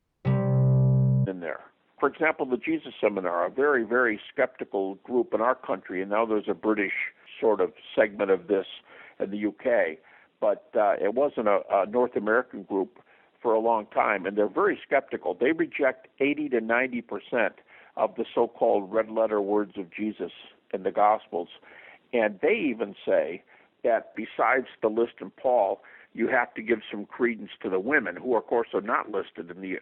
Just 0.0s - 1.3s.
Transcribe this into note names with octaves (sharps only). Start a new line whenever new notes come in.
C3 G3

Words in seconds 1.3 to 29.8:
in there. For example, the Jesus Seminar, a very, very skeptical group in our country, and now there's a British sort of segment of this in the UK, but uh, it wasn't a, a North American group for a long time, and they're very skeptical. They reject 80 to 90 percent of the so-called red letter words of Jesus in the Gospels, and they even say that besides the list in Paul, you have to give some credence to the women, who of course are not listed in the